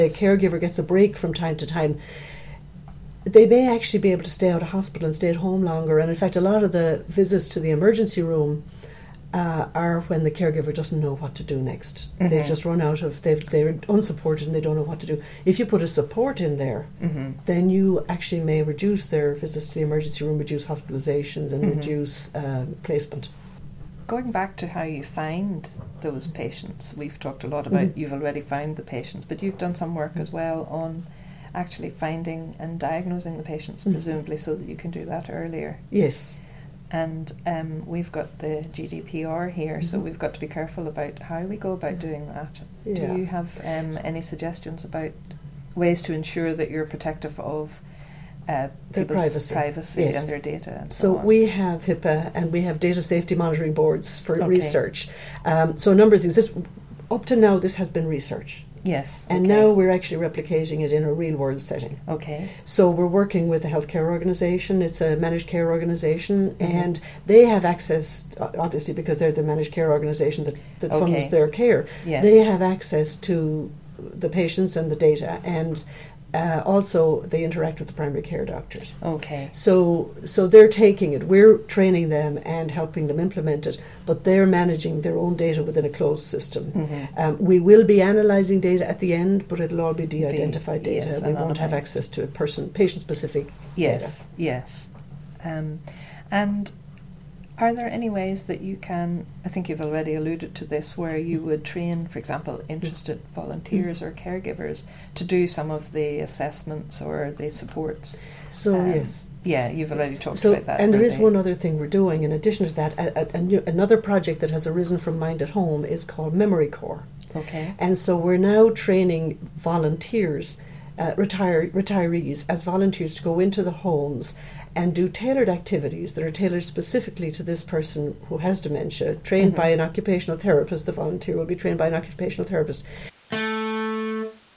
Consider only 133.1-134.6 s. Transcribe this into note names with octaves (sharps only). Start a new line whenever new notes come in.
A3